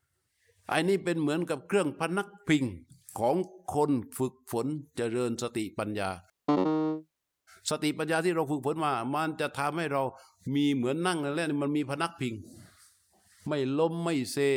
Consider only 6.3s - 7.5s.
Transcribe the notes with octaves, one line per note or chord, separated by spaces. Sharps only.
D3
F#2
D#3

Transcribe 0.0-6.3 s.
ไอ้นี่เป็นเหมือนกับเครื่องพนักพิงของคนฝึกฝนเจริญสติปัญญา